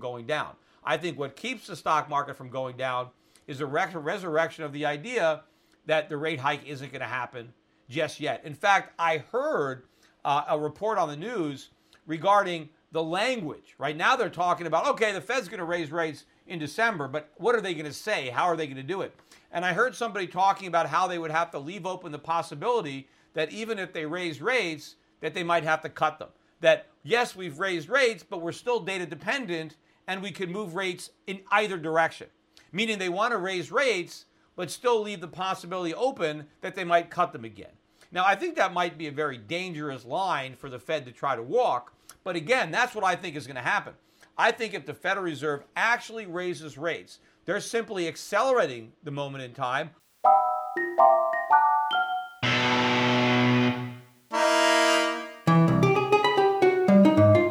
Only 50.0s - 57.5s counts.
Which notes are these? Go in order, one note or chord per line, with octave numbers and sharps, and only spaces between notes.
D#5 F#5 G5 B5 D#6 E6
F4 A#6
E5 F5 G5 A#5 C6 D6
A#6
F#5 A5 A#5 D6 F#6
F#5 F6 G7
B2 A4
A#3 D#4 E4
E3
C2
G4
G#4
G#4
B5
G4
F#4
G3
D#4
G#2
F4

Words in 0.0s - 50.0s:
going down. I think what keeps the stock market from going down is a resurrection of the idea that the rate hike isn't going to happen just yet. In fact, I heard uh, a report on the news regarding the language. Right now, they're talking about okay, the Fed's going to raise rates in December, but what are they going to say? How are they going to do it? And I heard somebody talking about how they would have to leave open the possibility that even if they raise rates, that they might have to cut them. That yes, we've raised rates, but we're still data dependent and we can move rates in either direction. Meaning they want to raise rates, but still leave the possibility open that they might cut them again. Now, I think that might be a very dangerous line for the Fed to try to walk, but again, that's what I think is going to happen. I think if the Federal Reserve actually raises rates, they're simply accelerating the moment in time